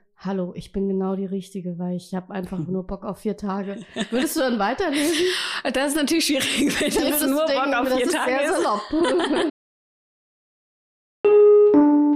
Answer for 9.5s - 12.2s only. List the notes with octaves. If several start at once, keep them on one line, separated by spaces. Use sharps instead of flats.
G#4
D4